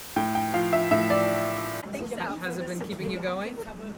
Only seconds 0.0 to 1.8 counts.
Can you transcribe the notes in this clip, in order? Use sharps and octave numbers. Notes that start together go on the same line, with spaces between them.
A2 G5
G5
F3 F5
E5
A2 E5
D5